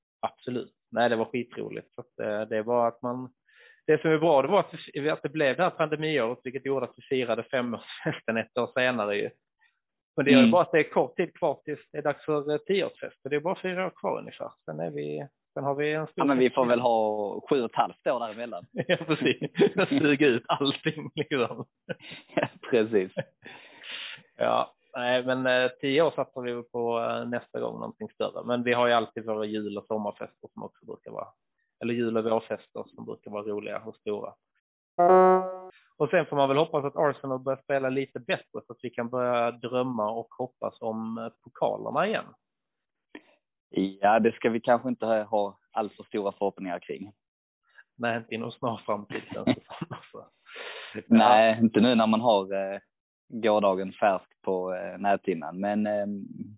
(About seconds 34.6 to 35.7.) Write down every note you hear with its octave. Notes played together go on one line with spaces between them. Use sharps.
F3
F#3